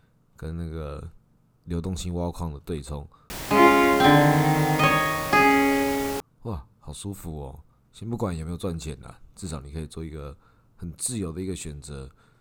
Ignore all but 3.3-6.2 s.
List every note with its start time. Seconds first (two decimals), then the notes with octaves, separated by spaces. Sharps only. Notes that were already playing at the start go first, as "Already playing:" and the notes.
3.51 G#3 C#4 F4
4.00 D3 D#3 C4
4.79 C#5 D#5
5.33 C#4 G#4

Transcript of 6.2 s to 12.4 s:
哇，好舒服哦！先不管有没有赚钱啦，至少你可以做一个很自由的一个选择，